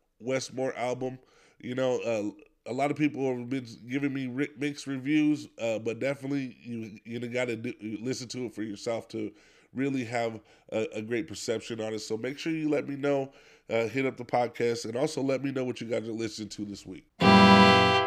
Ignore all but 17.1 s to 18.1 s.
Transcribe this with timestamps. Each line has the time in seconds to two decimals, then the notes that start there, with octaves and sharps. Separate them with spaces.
17.21 F#2 A#2 G3 E4 G4 B4 F5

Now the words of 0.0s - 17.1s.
Westmore album. You know, uh, a lot of people have been giving me mixed reviews, uh, but definitely you you got to listen to it for yourself to really have a, a, great perception on it. So make sure you let me know, uh, hit up the podcast, and also let me know what you got to listen to this week.